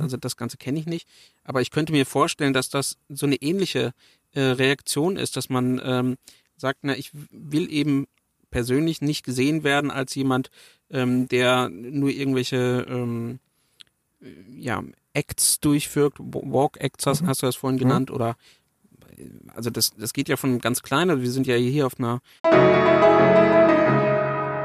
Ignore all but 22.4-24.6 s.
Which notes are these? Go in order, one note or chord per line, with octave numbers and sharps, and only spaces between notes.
E4
F#2 C#3 F#3 A3 D#4 F#4
F#4
E4
E4 G#4
F#2 C#3 F#3 A3
E4
E4
D#4
C#2 C#3 G#3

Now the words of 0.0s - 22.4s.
Also das Ganze kenne ich nicht. Aber ich könnte mir vorstellen, dass das so eine ähnliche äh, Reaktion ist, dass man ähm, sagt, na, ich will eben persönlich nicht gesehen werden als jemand, ähm, der nur irgendwelche ähm, ja, Acts durchführt, Walk-Acts hast, mhm. hast, du das vorhin mhm. genannt, oder also das, das geht ja von ganz klein, also wir sind ja hier auf einer